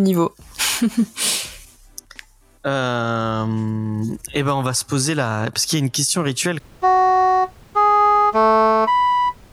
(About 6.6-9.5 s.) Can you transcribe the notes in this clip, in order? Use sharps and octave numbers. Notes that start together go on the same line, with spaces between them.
F#4
G#4
A3
B5